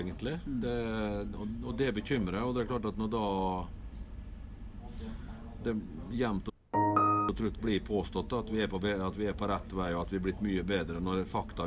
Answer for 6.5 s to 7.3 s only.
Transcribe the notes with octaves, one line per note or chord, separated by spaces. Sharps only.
G#2 A#5
D#6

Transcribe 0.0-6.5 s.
egentlig. Mm. Det, og, og, det bekymrer. Og det er klart at når da det jevnt